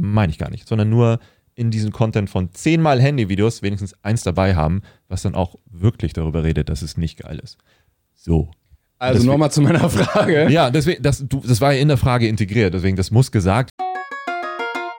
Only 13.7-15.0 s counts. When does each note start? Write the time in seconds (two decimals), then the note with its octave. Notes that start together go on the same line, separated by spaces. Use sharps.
13.79 F#4
13.95 C#5
14.11 C#5
14.27 F4 F5
14.43 C#5 D#5
14.59 A#4 F5
14.75 F4 F5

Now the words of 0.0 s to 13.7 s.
Meine ich gar nicht. Sondern nur in diesem Content von zehnmal Handyvideos wenigstens eins dabei haben, was dann auch wirklich darüber redet, dass es nicht geil ist. So. Also nochmal zu meiner Frage. Ja, deswegen, das, du, das war ja in der Frage integriert, deswegen das muss gesagt